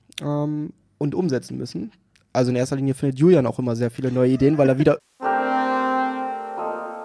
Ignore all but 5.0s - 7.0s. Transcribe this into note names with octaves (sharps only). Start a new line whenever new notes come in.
A3 C4 D4 G4 A#4
A#3 F4 A4 D#5